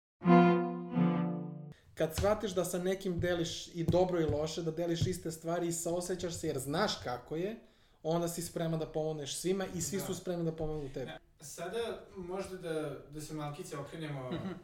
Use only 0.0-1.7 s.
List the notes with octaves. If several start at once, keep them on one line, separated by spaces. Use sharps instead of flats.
F3 B3 F4
D3 F3 B3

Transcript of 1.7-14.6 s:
kad shvatiš da sa nekim deliš i dobro i loše, da deliš iste stvari i saosećaš se jer znaš kako je, onda si spreman da pomogneš svima i svi da. su spremni da pomognu tebi. Sada možda da, da se malkice okrenemo mm -hmm.